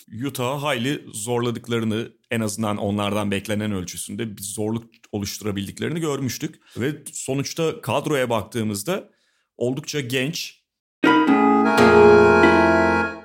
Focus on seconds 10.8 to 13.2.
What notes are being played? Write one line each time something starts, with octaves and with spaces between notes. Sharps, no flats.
D#4 A#4 B5
A2 C#4 G#4
A3 A#4 G#5
F2 A#2 A#3 G#4
E4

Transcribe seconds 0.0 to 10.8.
Utah'ı hayli zorladıklarını en azından onlardan beklenen ölçüsünde bir zorluk oluşturabildiklerini görmüştük. Ve sonuçta kadroya baktığımızda oldukça genç,